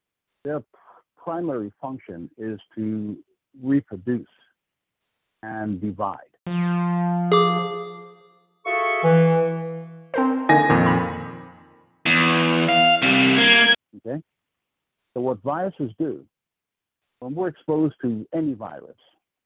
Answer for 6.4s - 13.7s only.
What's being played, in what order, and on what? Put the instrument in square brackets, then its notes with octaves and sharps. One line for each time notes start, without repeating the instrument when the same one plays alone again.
[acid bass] F3
[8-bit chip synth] G#4 D6
[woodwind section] F4 F#4 G#4 A4 E5 C#6
E3
[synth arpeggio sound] C4 A#4 C5
[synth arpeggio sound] D3 A#3 D#4 [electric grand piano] G#5 A#6
[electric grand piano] F2 A#2 D#3
[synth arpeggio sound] B5
[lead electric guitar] E2
F5
C3 G3
[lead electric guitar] A#3 [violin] G#6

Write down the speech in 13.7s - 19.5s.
Okay? So what viruses do, when we're exposed to any virus,